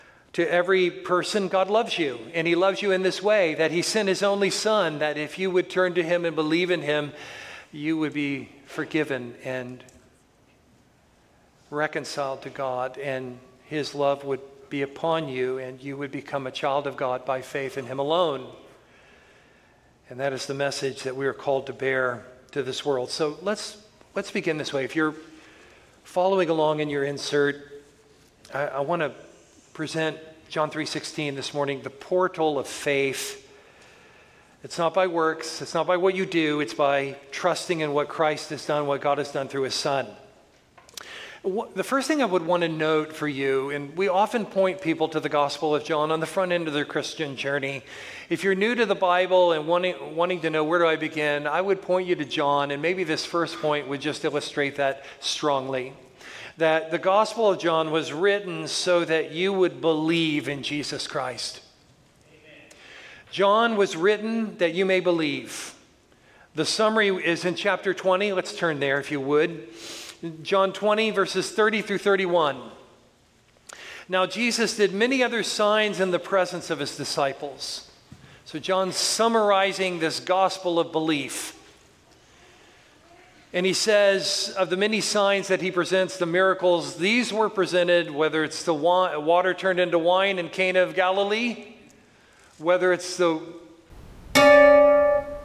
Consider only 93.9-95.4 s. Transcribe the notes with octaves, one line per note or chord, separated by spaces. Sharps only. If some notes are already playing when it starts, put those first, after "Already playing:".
C#4 D5